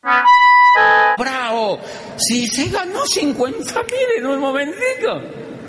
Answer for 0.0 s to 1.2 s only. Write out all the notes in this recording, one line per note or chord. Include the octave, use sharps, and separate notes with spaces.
B3 C#4
B5
C4 A4 B4 D#5 G#5